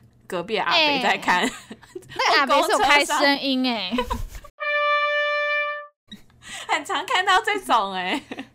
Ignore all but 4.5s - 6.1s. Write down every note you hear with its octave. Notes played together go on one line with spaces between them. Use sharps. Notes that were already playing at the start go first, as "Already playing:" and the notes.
D5